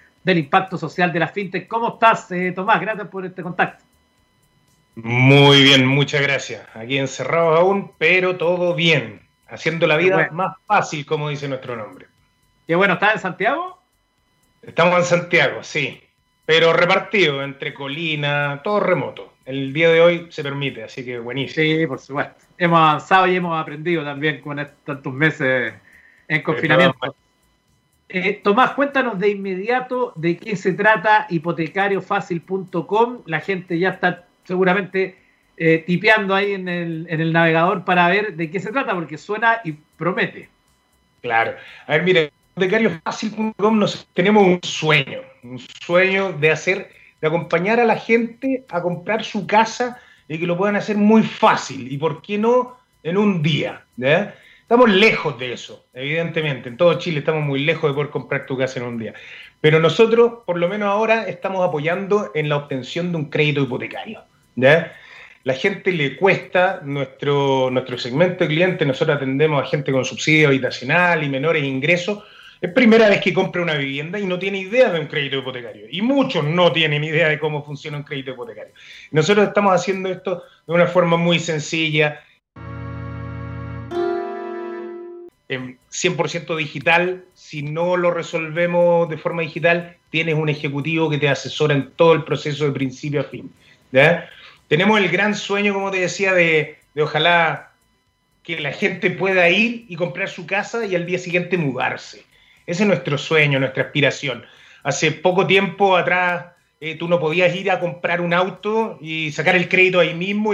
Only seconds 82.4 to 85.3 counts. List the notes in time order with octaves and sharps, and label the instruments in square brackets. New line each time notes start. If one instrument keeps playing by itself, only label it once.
[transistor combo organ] E2 A#2 C#4
[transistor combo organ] A3 B3 E4 [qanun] F4 G4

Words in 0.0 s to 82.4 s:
del impacto social de la fintech. ¿Cómo estás, eh, Tomás? Gracias por este contacto. Muy bien, muchas gracias. Aquí encerrados aún, pero todo bien haciendo la vida más fácil, como dice nuestro nombre. Qué bueno, ¿estás en Santiago? Estamos en Santiago, sí, pero repartido entre colina, todo remoto. El día de hoy se permite, así que buenísimo. Sí, por supuesto. Hemos avanzado y hemos aprendido también con tantos meses en confinamiento. Eh, Tomás, cuéntanos de inmediato de qué se trata hipotecariofácil.com. La gente ya está seguramente eh, tipeando ahí en el, en el navegador para ver de qué se trata, porque suena y promete. Claro. A ver, mire, hipotecariofácil.com nos tenemos un sueño, un sueño de hacer, de acompañar a la gente a comprar su casa y que lo puedan hacer muy fácil y por qué no en un día. Estamos lejos de eso, evidentemente. En todo Chile estamos muy lejos de poder comprar tu casa en un día. Pero nosotros, por lo menos ahora, estamos apoyando en la obtención de un crédito hipotecario. ¿ya? La gente le cuesta nuestro, nuestro segmento de clientes, nosotros atendemos a gente con subsidio habitacional y menores ingresos, es primera vez que compra una vivienda y no tiene idea de un crédito hipotecario. Y muchos no tienen idea de cómo funciona un crédito hipotecario. Nosotros estamos haciendo esto de una forma muy sencilla,